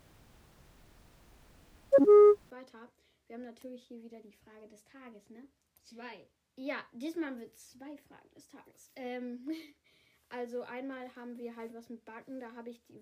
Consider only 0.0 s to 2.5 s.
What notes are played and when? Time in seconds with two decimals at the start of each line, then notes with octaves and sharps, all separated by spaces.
1.93 C#5
1.99 C#4
2.06 G#4